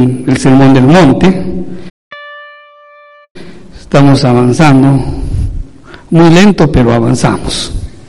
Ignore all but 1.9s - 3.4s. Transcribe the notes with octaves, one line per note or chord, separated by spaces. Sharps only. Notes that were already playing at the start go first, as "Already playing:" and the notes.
D5